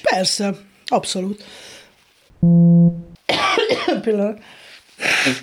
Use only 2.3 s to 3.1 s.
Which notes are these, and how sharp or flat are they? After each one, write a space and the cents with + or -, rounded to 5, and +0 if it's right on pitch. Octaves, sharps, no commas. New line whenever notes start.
F3 -40